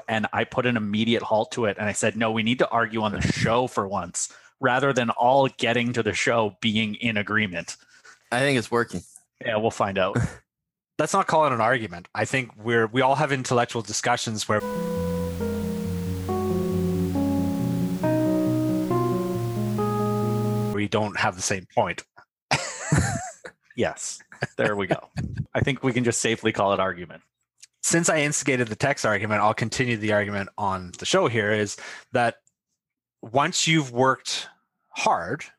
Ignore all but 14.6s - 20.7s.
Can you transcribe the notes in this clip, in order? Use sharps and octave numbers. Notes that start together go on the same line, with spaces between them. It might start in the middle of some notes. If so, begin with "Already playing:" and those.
Already playing: G#3 B4
F3
F2
F2
G#3 A#4
F3
F#2
F#2
G#3 F#4
F3
F#2
F#2
G#3 C#4
F3
B2
F#3
B2 D#4
F#3
B2
F#3
B2 F4
F#3
A#2
G#3
A#2 G#4
G#3
A#2
G#3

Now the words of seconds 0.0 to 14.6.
And I put an immediate halt to it. And I said, no, we need to argue on the show for once rather than all getting to the show being in agreement. I think it's working. Yeah, we'll find out. let's not call it an argument i think we're we all have intellectual discussions where